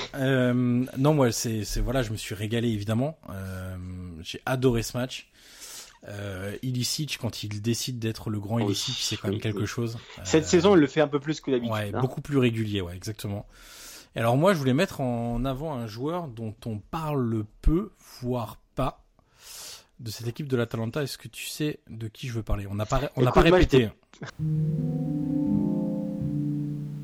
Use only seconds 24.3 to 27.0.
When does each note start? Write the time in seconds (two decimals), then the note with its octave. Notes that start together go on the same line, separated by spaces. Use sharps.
24.39 D#3
24.56 F3
24.67 G3
24.78 B3
24.88 C4
25.06 D4
25.22 C4
25.30 D4
25.46 G#3
25.54 F3
26.21 D3